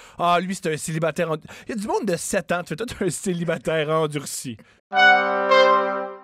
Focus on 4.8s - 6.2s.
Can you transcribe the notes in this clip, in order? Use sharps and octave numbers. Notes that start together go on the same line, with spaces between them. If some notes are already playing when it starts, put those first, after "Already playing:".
G3 C4 G4 F#5
C5